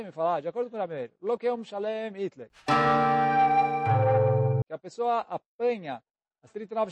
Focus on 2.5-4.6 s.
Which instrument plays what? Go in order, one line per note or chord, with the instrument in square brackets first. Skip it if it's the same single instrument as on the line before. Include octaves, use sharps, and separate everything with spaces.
[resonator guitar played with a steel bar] D3 A#3 [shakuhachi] G5 [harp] D6 E6 F6
[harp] A2 C3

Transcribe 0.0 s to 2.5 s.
me falar, de acordo com o Rabi Meir, Lokeum Shalem Itle,